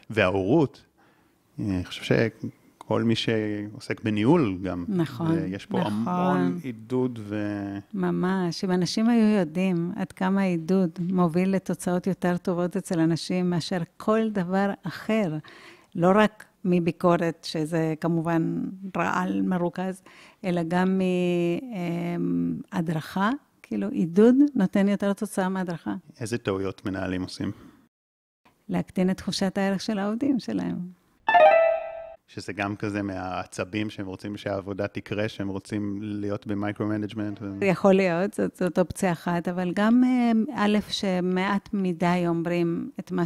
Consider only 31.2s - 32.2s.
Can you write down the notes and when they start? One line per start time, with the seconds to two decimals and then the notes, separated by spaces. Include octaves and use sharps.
31.29 A5
31.34 F5
31.40 D#5
31.45 G5
31.51 E5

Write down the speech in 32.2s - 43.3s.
שזה גם כזה מהעצבים שהם רוצים שהעבודה תקרה, שהם רוצים להיות במיקרו-מנג'מנט. יכול להיות, זאת, זאת אופציה אחת, אבל גם אה, א', שמעט מדי אומרים את מה